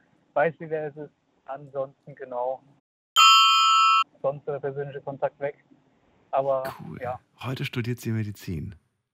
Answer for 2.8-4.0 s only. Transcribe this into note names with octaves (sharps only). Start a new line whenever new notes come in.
C#6 D#6 E6 G7